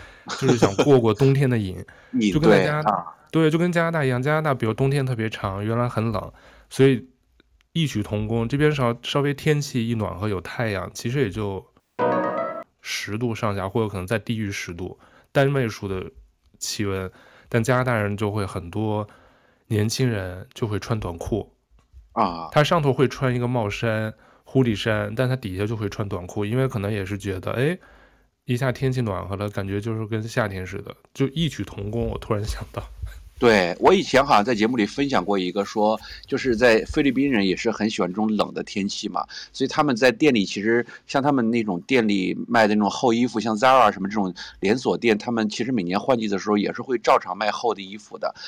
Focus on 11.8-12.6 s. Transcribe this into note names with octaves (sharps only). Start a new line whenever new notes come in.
B2 F#3 A#3 D#4 B4
C#5
D#5
E5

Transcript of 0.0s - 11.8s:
就是想过过冬天的瘾。就跟在加拿大，对，就跟加拿大一样，加拿大比如冬天特别长，原来很冷，所以异曲同工，这边稍稍微天气一暖和，有太阳，其实也就